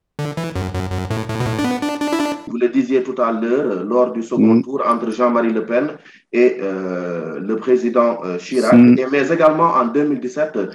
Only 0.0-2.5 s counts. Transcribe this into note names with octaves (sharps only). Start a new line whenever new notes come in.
D3
E3
F#2
F#2
F#2
A2
A2
B2
A2
D4
B3
D4
D4
E4
D4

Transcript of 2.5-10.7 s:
vous le disiez tout à l'heure, lors du second mmh. tour entre Jean-Marie Le Pen et euh, le président euh, Chirac, et, mais également en 2017,